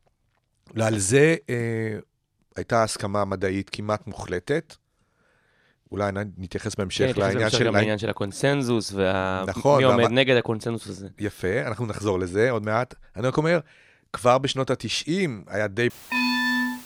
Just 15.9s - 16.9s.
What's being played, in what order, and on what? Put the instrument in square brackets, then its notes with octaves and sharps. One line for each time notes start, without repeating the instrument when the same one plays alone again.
[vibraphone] B3 [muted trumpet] A5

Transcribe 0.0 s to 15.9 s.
ועל זה אה, הייתה הסכמה מדעית כמעט מוחלטת. אולי נתייחס כן, בהמשך נתייחס לעניין של... לעניין של הקונסנזוס, נכון, ומי עומד והמה- נגד הקונסנזוס הזה. יפה, אנחנו נחזור לזה עוד מעט. אני רק אומר, כבר בשנות ה-90 היה די